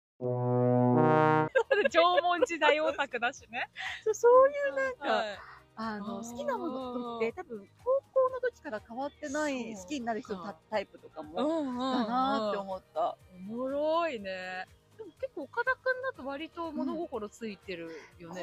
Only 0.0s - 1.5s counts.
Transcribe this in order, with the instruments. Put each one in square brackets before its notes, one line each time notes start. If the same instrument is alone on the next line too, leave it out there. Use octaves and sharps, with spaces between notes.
[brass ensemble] B2
[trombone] D#3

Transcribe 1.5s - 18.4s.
縄文時代オタクだしね。そうそういうなんか、はいあの、好きなものって多分、高校の時から変わってない好きになる人のタタイプとかも、うんうんだなーって思った。おもろいね。でも結構岡田くんだと割と物心ついてるよね。